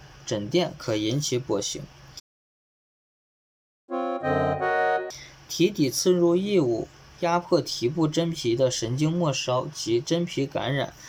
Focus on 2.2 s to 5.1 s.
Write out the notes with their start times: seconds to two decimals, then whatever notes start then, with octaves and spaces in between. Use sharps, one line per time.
3.91 C4 F4 C#5
4.23 F#2 D3 C4 D#5 G5
4.61 F#4 A#4 C#5 D#5 F#5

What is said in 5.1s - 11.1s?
蹄底刺入异物。压迫蹄部真皮的神经末梢及真皮感染